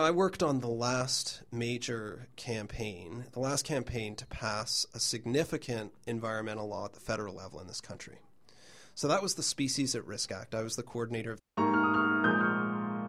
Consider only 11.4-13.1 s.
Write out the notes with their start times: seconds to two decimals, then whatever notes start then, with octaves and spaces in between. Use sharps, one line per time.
11.57 G#2 G3 A#3 A#5 C#6
11.74 F6
11.84 D#6
11.94 C#6 F6
12.23 A#2 F3 G#3 D#6 G6
12.41 C#6 F6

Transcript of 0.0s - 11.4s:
I worked on the last major campaign, the last campaign to pass a significant environmental law at the federal level in this country. So that was the Species at Risk Act. I was the coordinator of